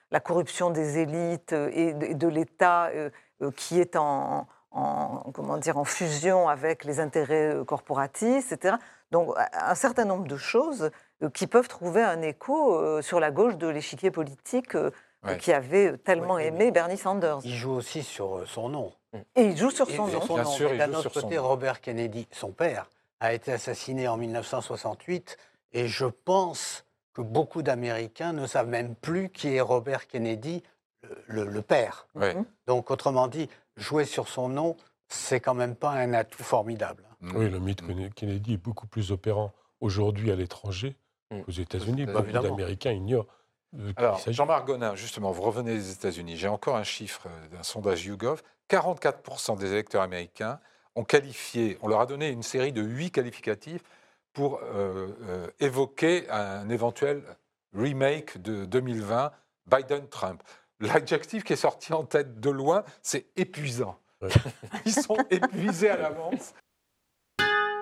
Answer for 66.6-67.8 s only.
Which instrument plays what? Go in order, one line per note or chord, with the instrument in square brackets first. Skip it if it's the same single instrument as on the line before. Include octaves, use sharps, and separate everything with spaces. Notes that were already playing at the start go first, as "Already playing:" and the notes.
[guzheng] G#4 [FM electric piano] D#6 F#6 A6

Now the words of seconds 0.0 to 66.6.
corruption des élites et de, l'État euh, euh, qui est en, comment dire, en fusion avec les intérêts corporatistes, etc. Donc un certain nombre de choses qui peuvent trouver un écho sur la gauche de l'échiquier politique qui avait tellement aimé Bernie Sanders. Il joue aussi sur son nom. Et il joue sur son nom. Bien sûr, il joue sur côté, son Robert Kennedy, son père, a été assassiné en 1968 et je pense que beaucoup d'Américains ne savent même plus qui est Robert Kennedy, le, père. Mhm. Donc, autrement dit, jouer sur son nom, c'est quand même pas un atout formidable. Mm. Oui, le mythe Kennedy est beaucoup plus opérant aujourd'hui à l'étranger mm. qu'aux États-Unis. Beaucoup d'Américains ignorent. Alors, Jean-Marc Gonin, justement, vous revenez des États-Unis. J'ai encore un chiffre d'un sondage YouGov. 44% des électeurs américains ont qualifié, on leur a donné une série de huit qualificatifs pour euh, euh, évoquer un éventuel remake de 2020 Biden-Trump. L'adjectif qui est sorti en tête de loin, c'est épuisant. Ils sont épuisés à l'avance.